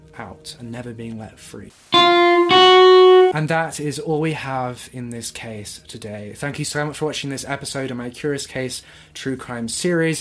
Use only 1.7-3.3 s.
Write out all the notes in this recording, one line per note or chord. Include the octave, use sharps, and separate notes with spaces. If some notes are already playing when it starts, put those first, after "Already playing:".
F4
F#4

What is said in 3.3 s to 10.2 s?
And that is all we have in this case today. Thank you so much for watching this episode of my Curious Case True Crime series.